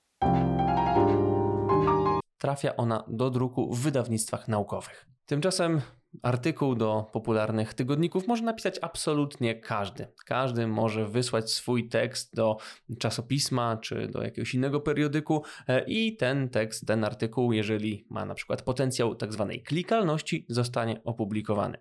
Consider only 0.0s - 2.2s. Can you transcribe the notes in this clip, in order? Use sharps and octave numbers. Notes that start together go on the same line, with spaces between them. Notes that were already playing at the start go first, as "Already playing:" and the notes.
C2 C3 F3 G5
G5
F5 G#5
G5 A#5
F5 G#5
G#2 G3 D4 F4 G5 A#5
D#2 D#3 G3 D4 G4 G#5 C6
A#5 D6
G#5 C6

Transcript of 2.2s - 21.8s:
trafia ona do druku w wydawnictwach naukowych. Tymczasem Artykuł do popularnych tygodników może napisać absolutnie każdy. Każdy może wysłać swój tekst do czasopisma czy do jakiegoś innego periodyku e, i ten tekst, ten artykuł, jeżeli ma na przykład potencjał tak zwanej klikalności, zostanie opublikowany.